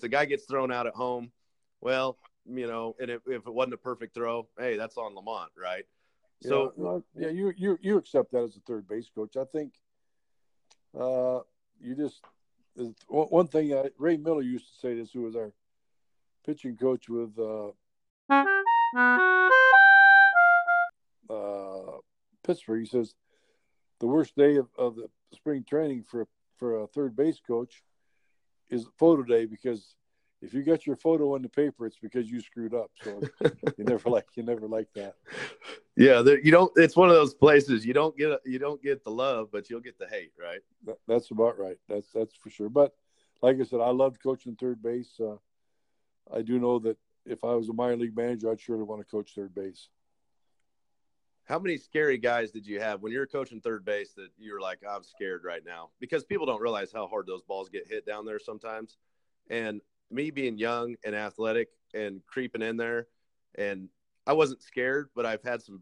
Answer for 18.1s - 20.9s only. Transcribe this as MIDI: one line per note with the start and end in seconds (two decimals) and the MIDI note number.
18.30 18.40 61
18.45 18.59 67
18.66 18.87 82
18.95 19.13 59
19.17 19.50 66
19.50 19.69 72
19.73 20.28 79
20.35 20.59 77
20.68 20.83 77